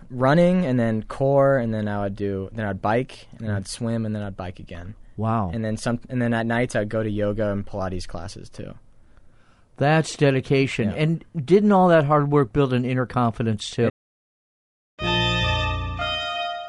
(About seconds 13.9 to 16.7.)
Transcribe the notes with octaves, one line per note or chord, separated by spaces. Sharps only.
A#1 A#2 F3 D#5 A5
A#1 F2 D6
D#5 F5 F6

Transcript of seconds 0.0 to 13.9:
running and then core and then I would do then I'd bike and then I'd swim and then I'd bike again. Wow, And then some and then at nights I'd go to yoga and Pilates classes too. That's dedication. Yeah. And didn't all that hard work build an inner confidence too?